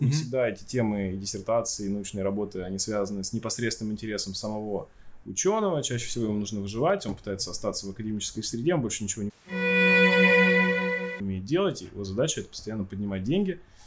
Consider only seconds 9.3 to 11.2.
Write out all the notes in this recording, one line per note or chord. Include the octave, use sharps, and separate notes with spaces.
F#3 B4